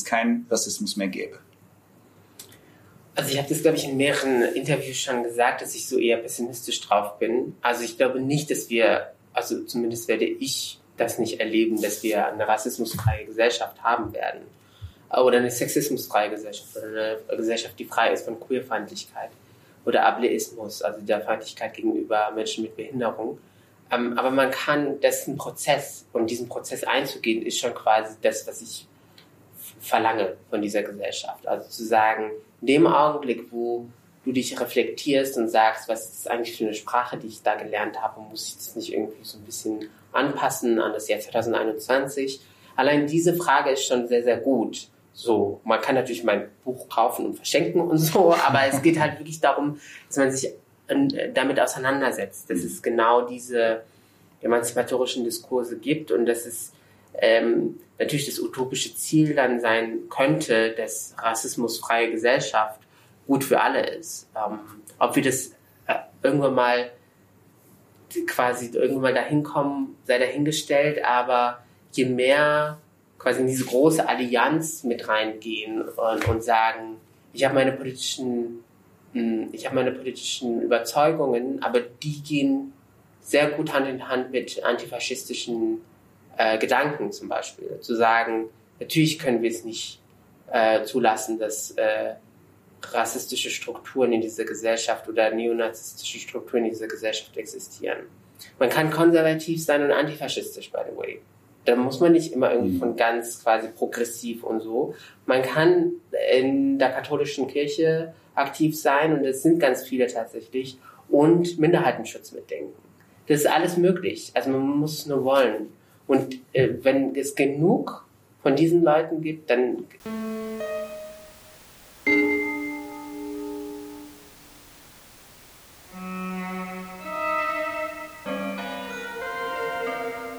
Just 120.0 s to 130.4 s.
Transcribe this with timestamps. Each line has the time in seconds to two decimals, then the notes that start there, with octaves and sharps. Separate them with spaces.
120.06 A3
120.60 D#5
122.07 D4 G#4 C7
125.90 F#3
127.02 D#4 E5
128.26 G3 C4 C#4 D5
128.58 B4 F5 G#5 A#5 B5
128.90 A#4 F6 F#6
129.21 A#4 C5 F5
129.55 D5
129.87 C4 B4 D5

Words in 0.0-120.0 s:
keinen Rassismus mehr gäbe? Also ich habe das, glaube ich, in mehreren Interviews schon gesagt, dass ich so eher pessimistisch drauf bin. Also ich glaube nicht, dass wir, also zumindest werde ich das nicht erleben, dass wir eine rassismusfreie Gesellschaft haben werden. Oder eine sexismusfreie Gesellschaft oder eine Gesellschaft, die frei ist von Queerfeindlichkeit oder Ableismus, also der Feindlichkeit gegenüber Menschen mit Behinderung. Ähm, aber man kann, das ist ein Prozess und diesen Prozess einzugehen, ist schon quasi das, was ich verlange von dieser Gesellschaft. Also zu sagen, in dem Augenblick, wo du dich reflektierst und sagst, was ist eigentlich für eine Sprache, die ich da gelernt habe, muss ich das nicht irgendwie so ein bisschen anpassen an das Jahr 2021? Allein diese Frage ist schon sehr, sehr gut. So, man kann natürlich mein Buch kaufen und verschenken und so, aber es geht halt wirklich darum, dass man sich äh, damit auseinandersetzt, dass es genau diese emanzipatorischen Diskurse gibt und dass es ähm, natürlich das utopische Ziel dann sein könnte, dass rassismusfreie Gesellschaft gut für alle ist. Ähm, ob wir das äh, irgendwann mal quasi irgendwann mal dahin kommen, sei dahingestellt, aber je mehr quasi in diese große Allianz mit reingehen und, und sagen, ich habe meine politischen, hm, ich habe meine politischen Überzeugungen, aber die gehen sehr gut Hand in Hand mit antifaschistischen äh, Gedanken zum Beispiel. Zu sagen, natürlich können wir es nicht äh, zulassen, dass äh, rassistische Strukturen in dieser Gesellschaft oder neonazistische Strukturen in dieser Gesellschaft existieren. Man kann konservativ sein und antifaschistisch, by the way. Da muss man nicht immer irgendwie mhm. von ganz quasi progressiv und so. Man kann in der katholischen Kirche aktiv sein und es sind ganz viele tatsächlich und Minderheitenschutz mitdenken. Das ist alles möglich. Also man muss es nur wollen. Und äh, wenn es genug von diesen Leuten gibt, dann